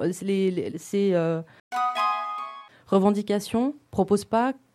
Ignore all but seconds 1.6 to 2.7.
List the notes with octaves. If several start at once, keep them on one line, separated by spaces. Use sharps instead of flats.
F#5 B5 D#6
E5 G#5 C6 D#6
C#6